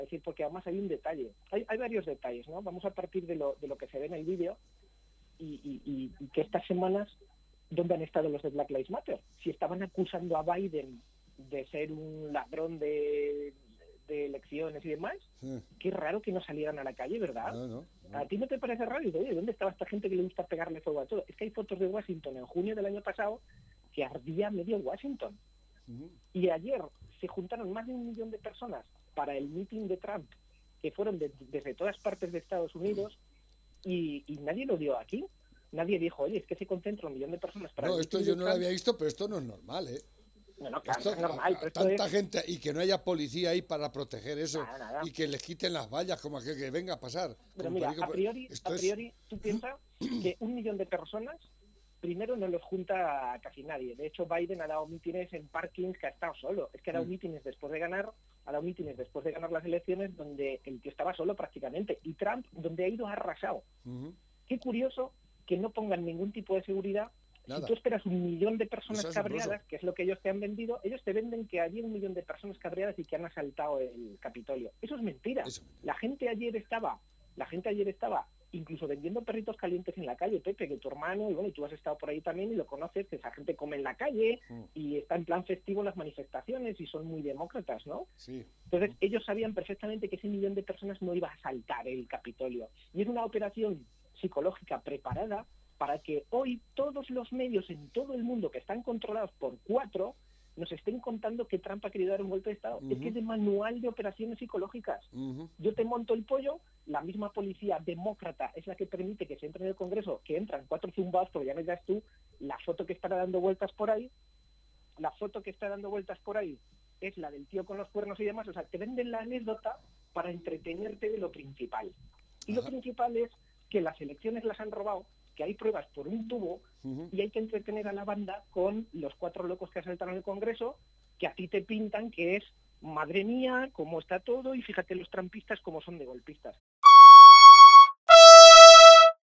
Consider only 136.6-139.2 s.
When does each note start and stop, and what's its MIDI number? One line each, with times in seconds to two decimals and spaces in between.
136.85 137.85 85
138.10 139.06 76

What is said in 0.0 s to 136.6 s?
Es decir, porque además hay un detalle. Hay, hay varios detalles, ¿no? Vamos a partir de lo, de lo que se ve en el vídeo y, y- y- y que estas semanas, ¿dónde han estado los de Black Lives Matter? Si estaban acusando a Biden de ser un ladrón de, de elecciones y demás, Sí. qué raro que no salieran a la calle, ¿verdad? No, no, no. ¿A ti no te parece raro? Y oye, ¿dónde estaba esta gente que le gusta pegarle fuego a todo? Es que hay fotos de Washington en junio del año pasado que ardía medio Washington. Y ayer se juntaron más de un millón de personas para el meeting de Trump, que fueron de- desde todas partes de Estados Unidos, y, y nadie lo dio aquí. Nadie dijo, oye, es que se concentra un millón de personas para No, esto yo no lo Trump". había visto, pero esto no es normal, ¿eh? No, no, claro, Esto, es normal, pero esto tanta es- gente y que no haya policía ahí para proteger eso Nada, nada. y que les quiten las vallas como que venga a pasar. Pero mira, perico, a priori, a es- priori tú piensas que un millón de personas, primero no los junta casi nadie. De hecho, Biden ha dado mítines en parkings que ha estado solo. Es que ha dado Mm. mítines después de ganar, ha dado mítines después de ganar las elecciones donde el tío estaba solo prácticamente. Y Trump, donde ha ido, ha arrasado. Qué curioso que no pongan ningún tipo de seguridad. Nada. Si tú esperas un millón de personas es cabreadas, que es lo que ellos te han vendido, ellos te venden que había un millón de personas cabreadas y que han asaltado el Capitolio. Eso es mentira. Eso es mentira. La gente ayer estaba, la gente ayer estaba incluso vendiendo perritos calientes en la calle, Pepe, que tu hermano, y bueno, y tú has estado por ahí también y lo conoces, que esa gente come en la calle Mm. y está en plan festivo en las manifestaciones y son muy demócratas, ¿no? Sí. Entonces, ellos sabían perfectamente que ese millón de personas no iba a asaltar el Capitolio. Y es una operación psicológica preparada para que hoy todos los medios en todo el mundo que están controlados por cuatro nos estén contando que Trump ha querido dar un golpe de Estado. Es que es de manual de operaciones psicológicas. Yo te monto el pollo, la misma policía demócrata es la que permite que se entre en el Congreso, que entran cuatro zumbados, porque ya me das tú la foto que estará dando vueltas por ahí, la foto que está dando vueltas por ahí es la del tío con los cuernos y demás, o sea, te venden la anécdota para entretenerte de lo principal. Y lo principal es que las elecciones las han robado, que hay pruebas por un tubo y hay que entretener a la banda con los cuatro locos que asaltaron el Congreso, que a ti te pintan que es, madre mía, cómo está todo, y fíjate los trampistas cómo son de golpistas.